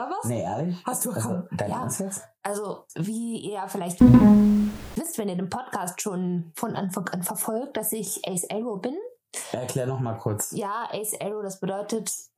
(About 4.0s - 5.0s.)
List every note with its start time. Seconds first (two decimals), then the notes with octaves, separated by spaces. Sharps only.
4.01 B3
4.07 B2
4.14 B3
4.20 G#3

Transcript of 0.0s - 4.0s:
da was? Nee, ehrlich? Hast du Also, dein ja. Ernst jetzt? Also, wie ihr vielleicht